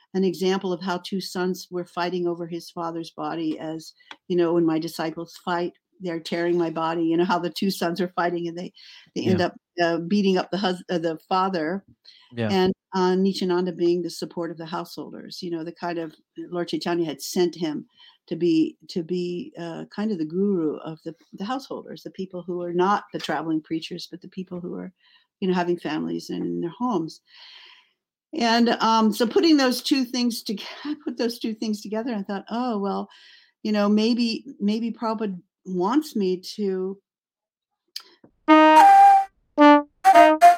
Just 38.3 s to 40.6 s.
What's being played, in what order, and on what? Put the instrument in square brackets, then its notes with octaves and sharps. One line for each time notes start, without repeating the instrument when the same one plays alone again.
[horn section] D#4
[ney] A#5
G5
[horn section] D4
[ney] G5
[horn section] D#4 [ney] F5
[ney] F5